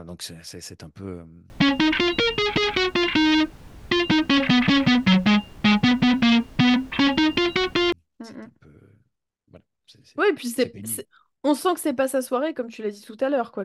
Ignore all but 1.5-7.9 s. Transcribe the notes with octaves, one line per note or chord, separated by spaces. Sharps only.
C#4
D#4
F4
A#4
G#4
G#4
F#4
F4
D#4
F4
D#4
C#4
B3
C#4
B3
F#3
G#3
G#3
B3
B3
A#3
B3
C#4
D#4
F4
F#4
F4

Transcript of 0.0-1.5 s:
Donc c'est un peu,